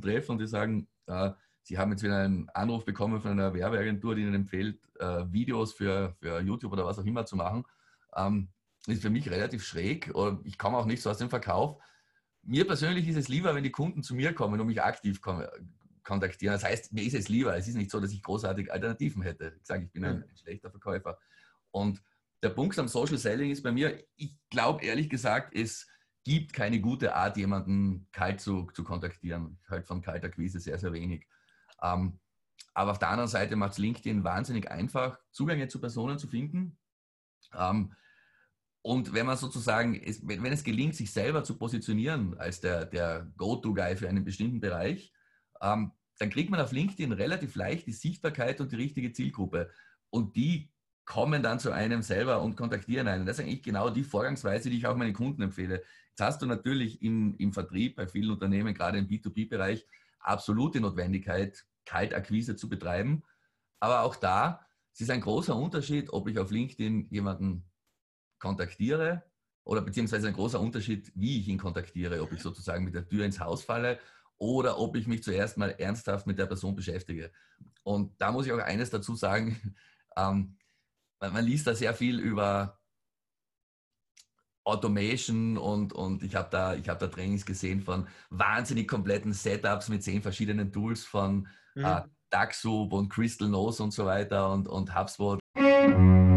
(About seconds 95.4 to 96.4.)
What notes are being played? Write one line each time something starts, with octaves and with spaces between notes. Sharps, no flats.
C#4
F#2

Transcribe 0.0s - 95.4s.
treffe und die sagen, äh, sie haben jetzt wieder einen Anruf bekommen von einer Werbeagentur, die ihnen empfiehlt, äh, Videos für, für YouTube oder was auch immer zu machen. Ähm, ist für mich relativ schräg. Oder ich komme auch nicht so aus dem Verkauf. Mir persönlich ist es lieber, wenn die Kunden zu mir kommen und mich aktiv kontaktieren. Das heißt, mir ist es lieber. Es ist nicht so, dass ich großartig Alternativen hätte. Ich sage, ich bin ein, ein schlechter Verkäufer. Und der Punkt am Social Selling ist bei mir, ich glaube ehrlich gesagt, es gibt keine gute Art, jemanden kalt zu, zu kontaktieren. Ich halte von kalter Quise sehr, sehr wenig. Ähm, aber auf der anderen Seite macht es LinkedIn wahnsinnig einfach, Zugänge zu Personen zu finden. Ähm, und wenn man sozusagen, wenn, wenn es gelingt, sich selber zu positionieren als der, der Go-To-Guy für einen bestimmten Bereich, ähm, dann kriegt man auf LinkedIn relativ leicht die Sichtbarkeit und die richtige Zielgruppe. Und die kommen dann zu einem selber und kontaktieren einen. Das ist eigentlich genau die Vorgangsweise, die ich auch meinen Kunden empfehle. Jetzt hast du natürlich im, im Vertrieb bei vielen Unternehmen, gerade im B2B-Bereich, absolute Notwendigkeit, Kaltakquise zu betreiben. Aber auch da, es ist ein großer Unterschied, ob ich auf LinkedIn jemanden kontaktiere, oder beziehungsweise ein großer Unterschied, wie ich ihn kontaktiere, ob ich sozusagen mit der Tür ins Haus falle oder ob ich mich zuerst mal ernsthaft mit der Person beschäftige. Und da muss ich auch eines dazu sagen, ähm, man, man, liest da sehr viel über Automation und, und ich habe da, hab da Trainings gesehen von wahnsinnig kompletten Setups mit zehn verschiedenen Tools von mhm. äh, DuckSoup und Crystal Nose und so weiter und, und HubSpot,